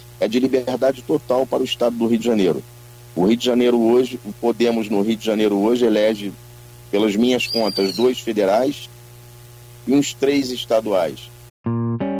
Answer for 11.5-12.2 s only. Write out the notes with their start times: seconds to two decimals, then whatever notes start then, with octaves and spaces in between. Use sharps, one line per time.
11.66 A#2
12.00 G3 C#4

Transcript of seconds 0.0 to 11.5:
é de liberdade total para o Estado do Rio de Janeiro. O Rio de Janeiro hoje, o Podemos no Rio de Janeiro hoje elege, pelas minhas contas, dois federais e uns três estaduais.